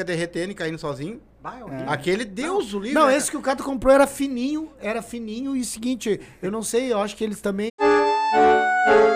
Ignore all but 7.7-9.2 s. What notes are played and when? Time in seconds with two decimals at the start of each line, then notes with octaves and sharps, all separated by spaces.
7.80 D4 G#4 A5
8.33 A3 D4 F#4 F#5
8.86 A3 C#4 G#4 F5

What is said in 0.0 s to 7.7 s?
derretendo e caindo sozinho. Vai, é horrível. Aquele Deus o livre. Não, né, esse que o Cato comprou era fininho, era fininho e o seguinte, eu não sei, eu acho que eles também,